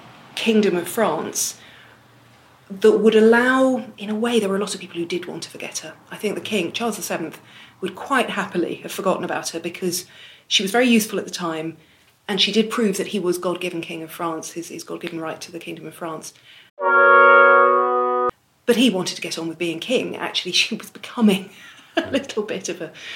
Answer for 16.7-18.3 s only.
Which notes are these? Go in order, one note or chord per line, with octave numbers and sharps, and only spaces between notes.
B3 F#4 A#4 C#5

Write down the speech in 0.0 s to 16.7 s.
Kingdom of France that would allow, in a way, there were a lot of people who did want to forget her. I think the king, Charles VII, would quite happily have forgotten about her because she was very useful at the time and she did prove that he was God given King of France, his, his God given right to the Kingdom of France.